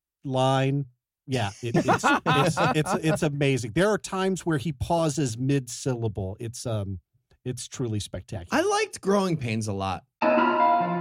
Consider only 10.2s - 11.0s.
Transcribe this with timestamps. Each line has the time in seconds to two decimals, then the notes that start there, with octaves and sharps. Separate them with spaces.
10.22 B3 C#4 E4 D#5 A5
10.37 F4 A#5 B5 F6
10.60 F5
10.80 F3 F4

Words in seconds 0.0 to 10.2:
line. Yeah, it, it's, it's it's it's amazing. There are times where he pauses mid syllable. It's um, it's truly spectacular. I liked Growing Pains a lot,